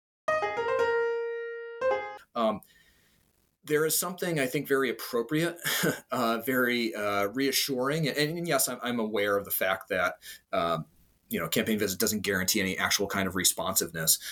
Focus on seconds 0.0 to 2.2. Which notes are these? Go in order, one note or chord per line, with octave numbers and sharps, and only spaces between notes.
D#5
G#4
A#4
C5
A#4
C5
G#4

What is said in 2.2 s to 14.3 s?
Um, there is something I think very appropriate, uh, very uh, reassuring, and, and yes, I'm, I'm, aware of the fact that um, you know campaign visit doesn't guarantee any actual kind of responsiveness.